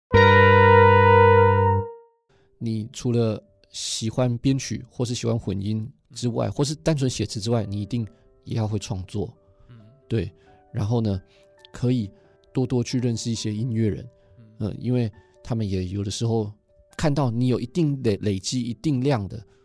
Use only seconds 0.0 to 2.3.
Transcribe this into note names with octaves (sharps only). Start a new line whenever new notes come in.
G2 A#4 B4 A#5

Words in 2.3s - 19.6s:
你除了喜欢编曲或是喜欢混音之外，或是单纯写词之外，你一定也要会创作。嗯对，然后呢，可以多多去认识一些音乐人，嗯嗯，因为他们也有的时候看到你有一定的累积一定量的